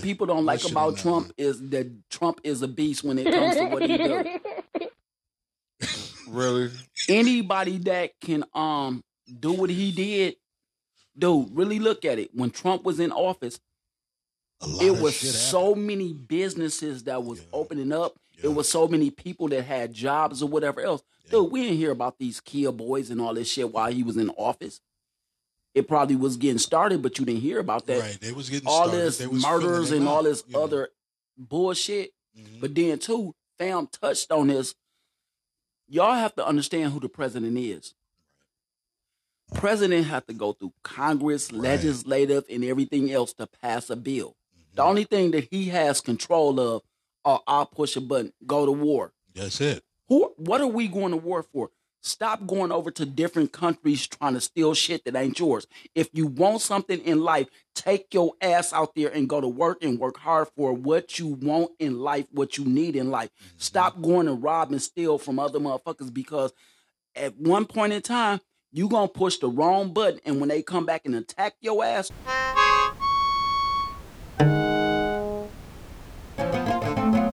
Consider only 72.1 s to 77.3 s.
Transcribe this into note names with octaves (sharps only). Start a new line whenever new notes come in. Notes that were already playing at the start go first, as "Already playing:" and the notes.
C4
G#4 C5 C#5
C#6
D3 D#3 G#3 F#5
E3 F3 C#4
F3 B3
A#3 E4 F4
D3 G#3 D4
A3 C4 D4
F#3 B3 F4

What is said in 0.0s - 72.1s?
people don't like Bullshit on about that Trump one. is that Trump is a beast when it comes to what he does. Really? Anybody that can um do what he did, dude, really look at it. When Trump was in office, A lot it was so many businesses that was Yeah. opening up. Yeah. It was so many people that had jobs or whatever else. Yeah. Dude, we didn't hear about these Kia boys and all this shit while he was in office. It probably was getting started, but you didn't hear about that. Right, they was getting all started. this murders and all this know. other bullshit. Mhm. But then too, fam touched on this. Y'all have to understand who the president is. President have to go through Congress, Right. legislative, and everything else to pass a bill. Mm-hmm. The only thing that he has control of, oh, I'll push a button, go to war. That's it. Who? What are we going to war for? Stop going over to different countries trying to steal shit that ain't yours. If you want something in life, take your ass out there and go to work and work hard for what you want in life, what you need in life. Stop going to rob and steal from other motherfuckers because at one point in time, you gonna push the wrong button, and when they come back and attack your ass